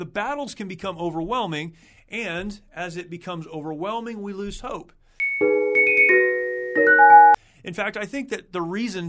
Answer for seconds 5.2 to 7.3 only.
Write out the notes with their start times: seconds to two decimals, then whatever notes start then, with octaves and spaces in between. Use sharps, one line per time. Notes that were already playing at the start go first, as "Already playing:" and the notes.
Already playing: C#7
5.41 D#4 G#4 B4
5.75 C#7
5.87 D#7
5.97 C#7
6.09 F#4 B4 A#6
6.75 D#4 A#4 C#5 A#6
6.87 F#6
6.99 G#5
7.10 G#5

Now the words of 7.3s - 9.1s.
In fact, I think that the reason